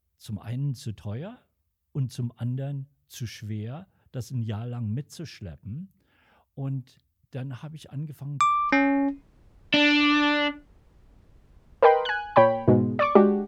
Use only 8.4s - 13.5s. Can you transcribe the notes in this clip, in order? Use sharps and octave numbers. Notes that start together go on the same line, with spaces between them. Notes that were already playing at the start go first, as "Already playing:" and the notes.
D6
C#4
D4
A#4 B4 D#5 G5 B5 C6
G#5 F#6
A#2 C#5 G5 B5
G#2 B2 G#3
D5 C#6 D6
G#3 D4 F#4 G4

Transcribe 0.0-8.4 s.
zum einen zu teuer und zum anderen zu schwer, das ein Jahr lang mitzuschleppen. Und dann habe ich angefangen